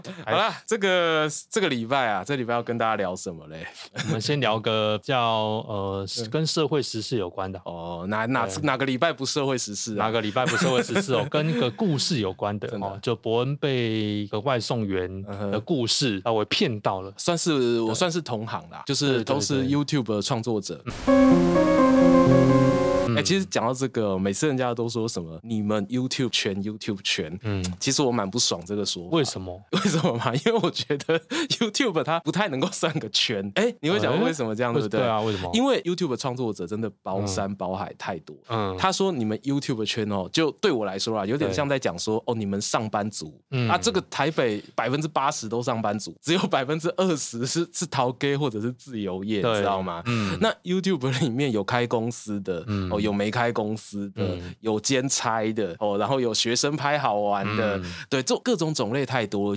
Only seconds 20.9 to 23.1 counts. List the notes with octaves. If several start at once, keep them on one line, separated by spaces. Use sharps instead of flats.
C4 C#5
F3
D#4 C#5
C#5
C4 C5
C#5
F3
C5
C3
C#5
C#4 C5
F#3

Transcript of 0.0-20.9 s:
好了，这个这个礼拜啊。这礼拜要跟大家聊什么嘞？我们先聊个叫呃跟社会时事有关的哦。哪哪哪个礼拜不社会时事？哪个礼拜不社会时事哦？跟一个故事有关的哦，就伯恩被一个外送员 的故事啊，我骗到了，算是我算是同行啦，就是都是 YouTube 的创作者。